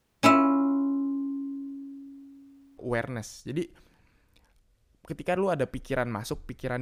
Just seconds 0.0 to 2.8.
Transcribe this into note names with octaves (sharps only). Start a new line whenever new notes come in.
C#4 E4 F4 E5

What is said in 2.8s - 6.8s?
awareness. Jadi ketika lu ada pikiran masuk, pikiran